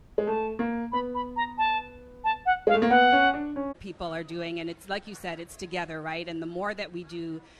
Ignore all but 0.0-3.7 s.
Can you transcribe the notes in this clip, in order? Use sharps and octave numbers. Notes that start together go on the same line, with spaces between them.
G#3
A3 A5
A#3
B3 B5
B5
A#5
A5
A5
F#5
G#3 F5
A3
A#3
B3 F#5
C#4
D4
C#4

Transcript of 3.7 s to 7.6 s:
people are doing. And it's like you said, it's together, right? And the more that we do